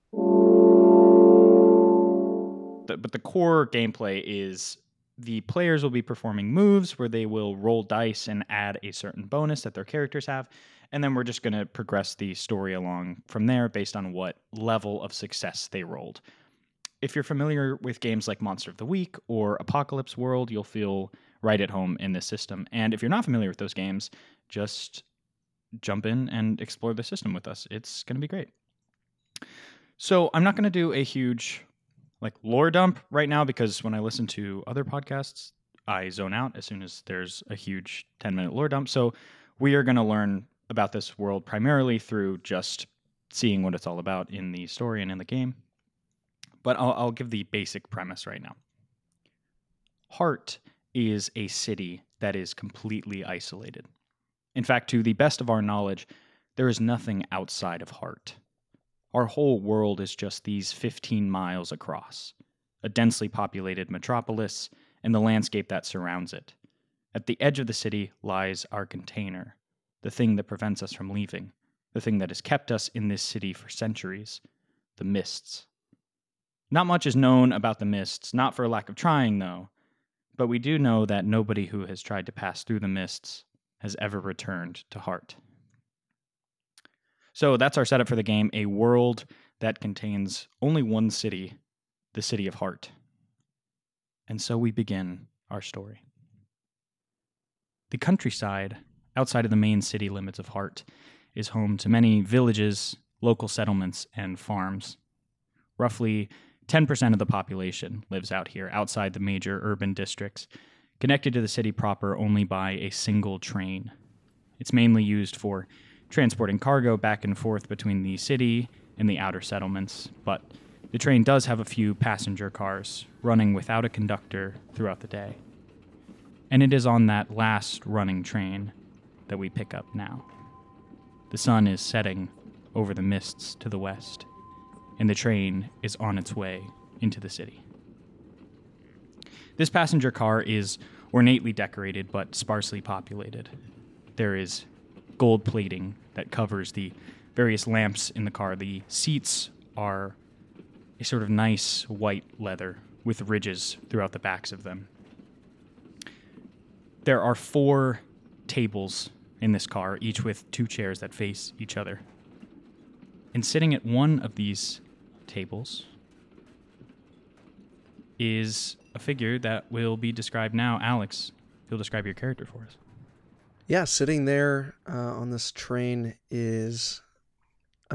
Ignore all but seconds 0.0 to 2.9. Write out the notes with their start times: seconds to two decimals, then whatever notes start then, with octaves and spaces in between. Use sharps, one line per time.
0.14 G3 A3 C#4 F4 A4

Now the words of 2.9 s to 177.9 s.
the but the core gameplay is the players will be performing moves where they will roll dice and add a certain bonus that their characters have. And then we're just going to progress the story along from there based on what level of success they rolled. If you're familiar with games like Monster of the Week or Apocalypse World, you'll feel right at home in this system. And if you're not familiar with those games, just jump in and explore the system with us. It's going to be great. So, I'm not going to do a huge like lore dump right now because when I listen to other podcasts, I zone out as soon as there's a huge 10 minute lore dump. So we are going to learn about this world primarily through just seeing what it's all about in the story and in the game. But I'll, I'll give the basic premise right now. Heart is a city that is completely isolated. In fact, to the best of our knowledge, there is nothing outside of Hart. Our whole world is just these 15 miles across, a densely populated metropolis and the landscape that surrounds it. At the edge of the city lies our container, the thing that prevents us from leaving, the thing that has kept us in this city for centuries the mists. Not much is known about the mists, not for lack of trying, though, but we do know that nobody who has tried to pass through the mists has ever returned to Hart. So that's our setup for the game a world that contains only one city, the city of Heart. And so we begin our story. The countryside, outside of the main city limits of Hart, is home to many villages, local settlements and farms. Roughly 10% of the population lives out here, outside the major urban districts, connected to the city proper only by a single train. It's mainly used for transporting cargo back and forth between the city and the outer settlements, but the train does have a few passenger cars running without a conductor throughout the day. And it is on that last running train that we pick up now. The sun is setting over the mists to the west, and the train is on its way into the city. This passenger car is ornately decorated but sparsely populated. There is gold plating that covers the various lamps in the car. The seats are a sort of nice white leather with ridges throughout the backs of them. There are four tables in this car, each with two chairs that face each other. And sitting at one of these tables is a figure that will be described now. Alex, you'll describe your character for us. Yeah, sitting there uh, on this train is a